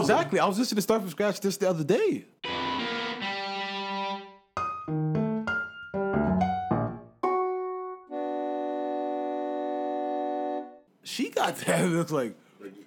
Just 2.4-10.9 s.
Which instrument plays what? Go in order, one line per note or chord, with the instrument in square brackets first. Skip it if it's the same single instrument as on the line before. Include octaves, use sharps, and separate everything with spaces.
[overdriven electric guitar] F2 B4
A#3 B3
G3
[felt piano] D#6
D#3
A3
F6
G3
D2
F#2
F#5
A#1
[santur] F#4 C#6
[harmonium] B3 D4 F#4